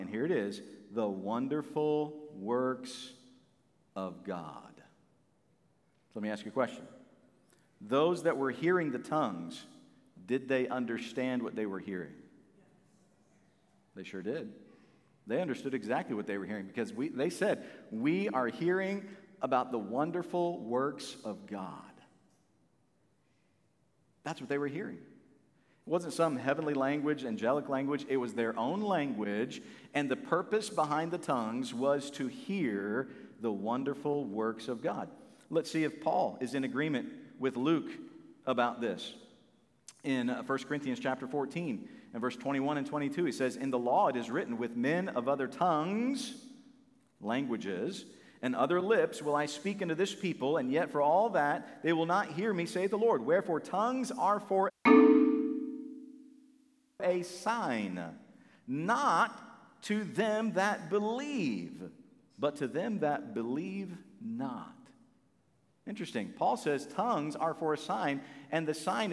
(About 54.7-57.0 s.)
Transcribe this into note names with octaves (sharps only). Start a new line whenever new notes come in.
A#3 C4 D4 D#4 A4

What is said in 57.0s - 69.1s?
a sign, not to them that believe, but to them that believe not. Interesting. Paul says tongues are for a sign, and the sign